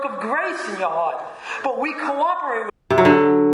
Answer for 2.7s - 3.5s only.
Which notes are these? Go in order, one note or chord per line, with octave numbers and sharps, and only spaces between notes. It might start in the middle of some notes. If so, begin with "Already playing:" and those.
C3
F#3
D3